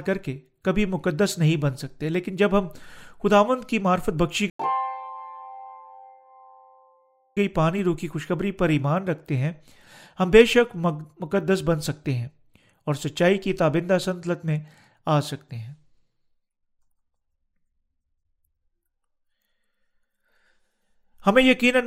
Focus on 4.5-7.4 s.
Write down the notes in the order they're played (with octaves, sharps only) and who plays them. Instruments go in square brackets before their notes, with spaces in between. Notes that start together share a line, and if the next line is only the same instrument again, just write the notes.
[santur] C5 G5 A5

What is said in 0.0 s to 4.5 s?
کر کے کبھی مقدس نہیں بن سکتے، لیکن جب ہم خداوند کی معرفت بخشی